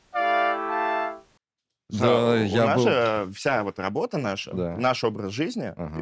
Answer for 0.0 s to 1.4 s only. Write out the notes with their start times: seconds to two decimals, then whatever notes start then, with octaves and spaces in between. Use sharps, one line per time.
0.15 A3 E4 G4 D5 F5
0.69 F5 A5